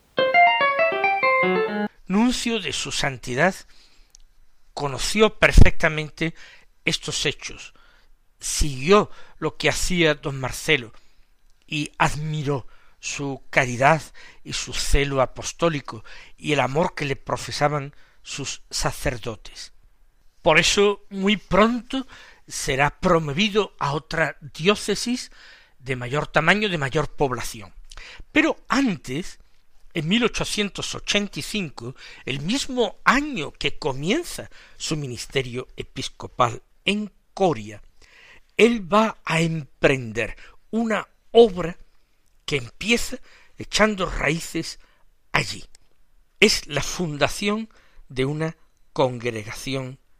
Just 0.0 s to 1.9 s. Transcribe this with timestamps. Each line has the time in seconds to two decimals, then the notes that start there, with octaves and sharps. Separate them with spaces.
0.19 C5
0.34 F5
0.47 A#5
0.61 C#5
0.79 E5
0.92 G4
1.04 G5
1.23 C5
1.43 F#3
1.56 A4
1.68 G#3